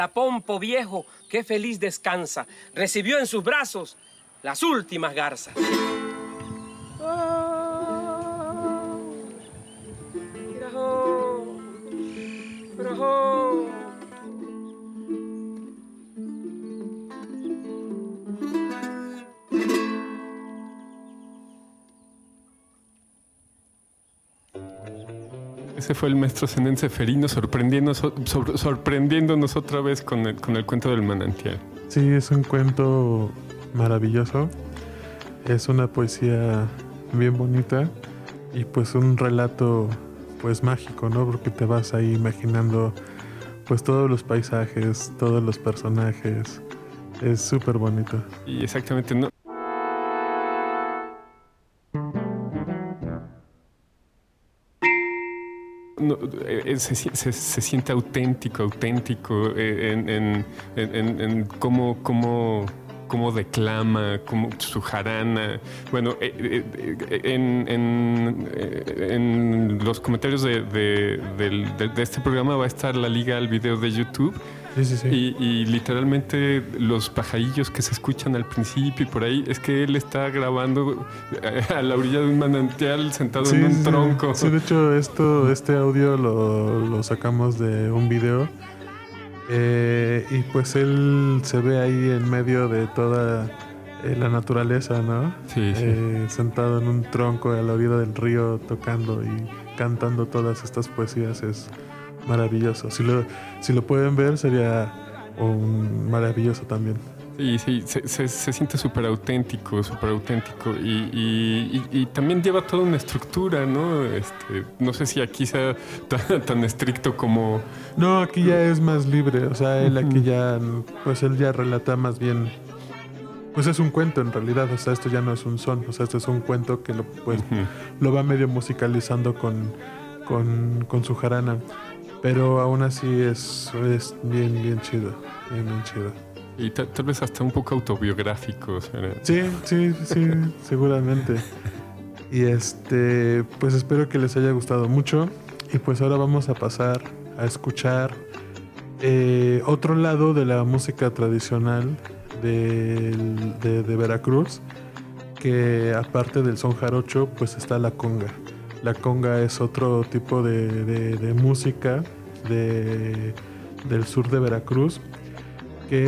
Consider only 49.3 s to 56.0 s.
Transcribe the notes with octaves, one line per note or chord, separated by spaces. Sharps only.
A#3 B3 E4 F#4 G#4 A4
D3
B2 G3 A3
C#2 G#2 D3 D#3
E3 F#3 G3
E1 B1 E2
F4 A#5 A#6 C7 D7 E7